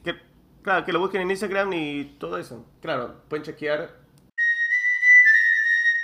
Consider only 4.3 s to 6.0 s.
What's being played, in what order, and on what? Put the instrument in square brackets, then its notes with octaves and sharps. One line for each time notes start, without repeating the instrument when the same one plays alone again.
[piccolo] A#6
B6
B6
A6
A#6
A#6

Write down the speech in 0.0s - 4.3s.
Que, claro, que lo busquen en Instagram y todo eso. Claro, pueden chequear.